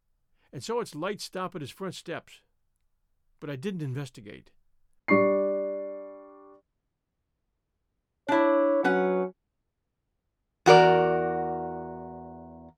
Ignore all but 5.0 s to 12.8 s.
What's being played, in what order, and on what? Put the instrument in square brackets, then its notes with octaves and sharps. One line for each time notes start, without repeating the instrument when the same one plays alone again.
[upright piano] G3 D4 C#6 C7
[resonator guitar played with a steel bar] D4 E4 [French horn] C#5
[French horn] F#3 [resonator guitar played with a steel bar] C#4 B4 F#5
[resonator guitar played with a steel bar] E2 F#4 A#4 D5